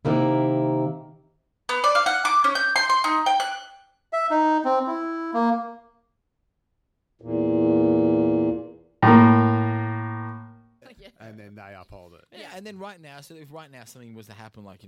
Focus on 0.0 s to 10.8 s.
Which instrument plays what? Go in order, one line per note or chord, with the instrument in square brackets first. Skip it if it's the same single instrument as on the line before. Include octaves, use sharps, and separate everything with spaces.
[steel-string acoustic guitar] C3 D#3 A#3 E4
[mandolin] B3
D5
F5
F#5
D6
C#4
G6
C6
C6
D#4
G5
F#6
[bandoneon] E5
D#4
C4
E4
A#3
[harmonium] E2 A#2
[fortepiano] A2 A#3